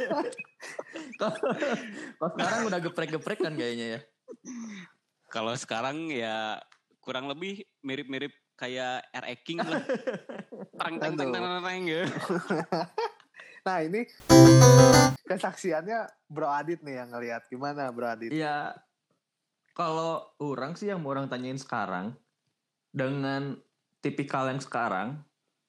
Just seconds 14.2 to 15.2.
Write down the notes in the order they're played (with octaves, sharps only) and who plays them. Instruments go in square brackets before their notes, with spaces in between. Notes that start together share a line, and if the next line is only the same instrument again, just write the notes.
[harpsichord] C3 E4
C3
B3
C3
C3 D4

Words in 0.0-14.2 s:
Kalau sekarang udah geprek-geprek kan kayaknya ya Kalau sekarang ya kurang lebih mirip-mirip kayak air King lah. Teng teng teng teng teng, teng, ya. nah ini